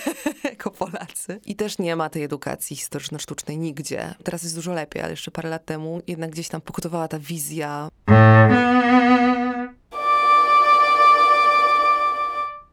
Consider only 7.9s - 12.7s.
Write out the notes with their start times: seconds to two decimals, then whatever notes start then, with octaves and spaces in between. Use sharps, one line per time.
8.08 A2
8.53 B3
9.98 D5 D6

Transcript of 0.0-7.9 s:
jako Polacy. I też nie ma tej edukacji historyczno-sztucznej nigdzie. Teraz jest dużo lepiej, ale jeszcze parę lat temu jednak gdzieś tam pokutowała ta wizja